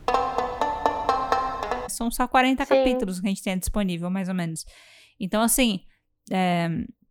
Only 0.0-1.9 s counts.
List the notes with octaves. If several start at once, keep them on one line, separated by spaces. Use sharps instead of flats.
B3
C4
B3
D4
D4
C4
C4
G#3
B3